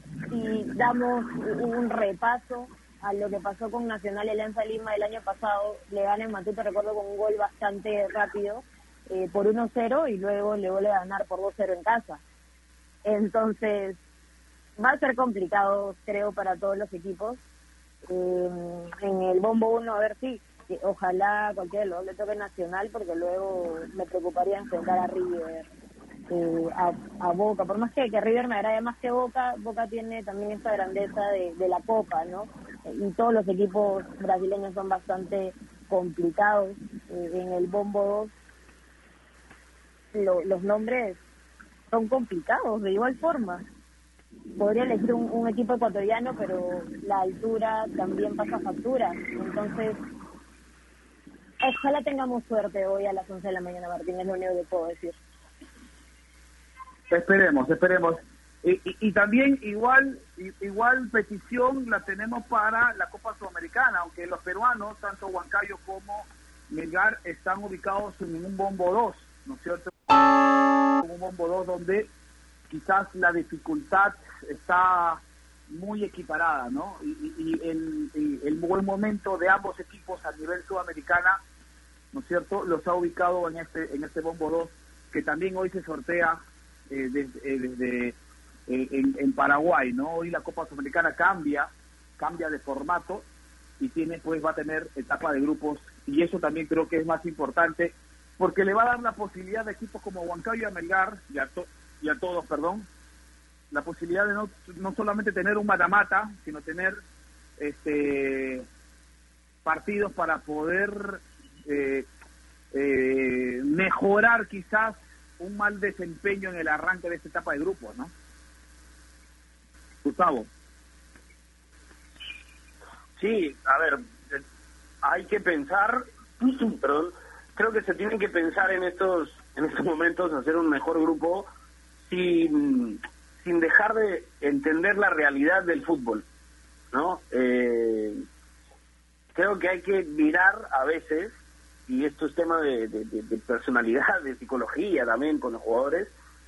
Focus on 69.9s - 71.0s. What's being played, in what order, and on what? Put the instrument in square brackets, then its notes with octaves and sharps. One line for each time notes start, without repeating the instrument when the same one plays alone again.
[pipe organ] C#4 [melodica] G#4 C#5 D5 [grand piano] A5 E6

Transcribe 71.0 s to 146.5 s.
En un bombo 2 donde quizás la dificultad está muy equiparada, ¿no? Y, y el, el, buen momento de ambos equipos a nivel sudamericana, ¿no es cierto? Los ha ubicado en este en este bombo 2 que también hoy se sortea eh, desde, eh, en, Paraguay, ¿no? Hoy la Copa Sudamericana cambia, cambia de formato y tiene, pues va a tener etapa de grupos y eso también creo que es más importante porque le va a dar la posibilidad de equipos como Huancayo y Amelgar y a, y a todos, perdón, la posibilidad de no, no solamente tener un matamata, sino tener este partidos para poder eh, mejorar quizás un mal desempeño en el arranque de esta etapa de grupos, ¿no? Gustavo. Sí, a ver, hay que pensar, creo que se tienen que pensar en estos en estos momentos hacer un mejor grupo sin, sin dejar de entender la realidad del fútbol, ¿no? Eh, creo que hay que mirar a veces y esto es tema de, personalidad, de psicología también con los jugadores,